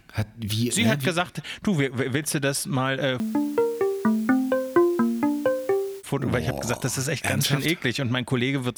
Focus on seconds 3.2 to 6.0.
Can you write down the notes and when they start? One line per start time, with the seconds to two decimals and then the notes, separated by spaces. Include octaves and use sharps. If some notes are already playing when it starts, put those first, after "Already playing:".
Already playing: A3
3.35 D4
3.58 A#4
3.81 G4
4.05 A3
4.29 C4
4.52 C5
4.76 F4
4.99 A#3
5.23 D4
5.46 C5
5.69 G4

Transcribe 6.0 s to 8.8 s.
foto, weil ich habe gesagt, das ist echt ganz schön eklig und mein Kollege wird